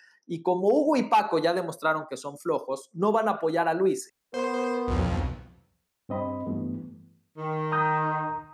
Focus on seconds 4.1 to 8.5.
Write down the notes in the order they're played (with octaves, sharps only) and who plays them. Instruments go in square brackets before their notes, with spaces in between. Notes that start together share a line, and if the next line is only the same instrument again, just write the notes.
[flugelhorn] B3 [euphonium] A#4 [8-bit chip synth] C5
[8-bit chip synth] B1 F2
[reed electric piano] G2 C4 D#5 B5
G2 E3 A3 B3
[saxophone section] D#3
[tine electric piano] A#5 D#6 G6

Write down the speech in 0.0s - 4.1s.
Y como Hugo y Paco ya demostraron que son flojos, no van a apoyar a Luis.